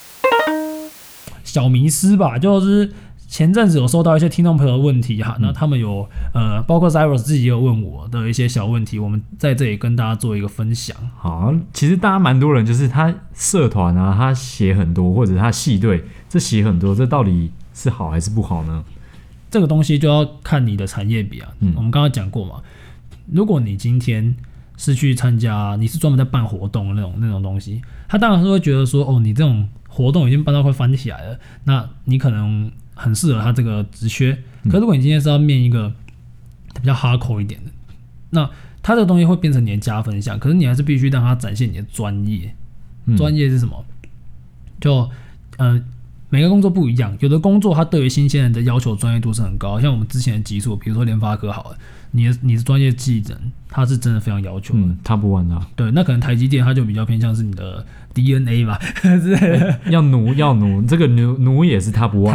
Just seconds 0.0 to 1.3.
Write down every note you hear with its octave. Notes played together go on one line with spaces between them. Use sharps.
C5
A#4
D#5
D#4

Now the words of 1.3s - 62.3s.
小迷思吧。就是 前阵子有收到一些听众朋友的问题哈，那他们有呃，包括 Cyrus 自己也有问我的一些小问题，我们在这里跟大家做一个分享。好，其实大家蛮多人就是他社团啊，他写很多，或者他系队这写很多，这到底是好还是不好呢？这个东西就要看你的产业比啊。嗯，我们刚刚讲过嘛，如果你今天。是去参加，你是专门在办活动的那种那种东西，他当然是会觉得说，哦，你这种活动已经办到快翻起来了，那你可能很适合他这个职缺。可如果你今天是要面一个 比较 hardcore 一点的，那他这个东西会变成你的加分项，可是你还是必须让他展现你的专业。专业是什么？就嗯。每个工作不一样，有的工作它对于新鲜人的要求专业度是很高，像我们之前的集数，比如说联发科好了，你的你的专业技能，它是真的非常要求的。嗯，他不玩啊。对，那可能台积电它就比较偏向是你的 DNA 吧， 是、欸、要奴要奴，这个奴奴也是他不玩。